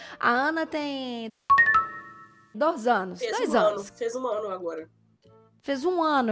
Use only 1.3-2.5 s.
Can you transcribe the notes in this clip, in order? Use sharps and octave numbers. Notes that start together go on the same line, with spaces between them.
C#6
A#6
A6
E6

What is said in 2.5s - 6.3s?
dois anos. Fez dois um anos. ano, fez um ano agora. Fez um ano